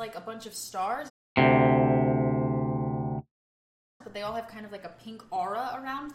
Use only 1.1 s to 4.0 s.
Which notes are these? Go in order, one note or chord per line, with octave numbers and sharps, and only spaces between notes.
D2 C3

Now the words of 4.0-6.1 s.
but they all have kind of like a pink aura around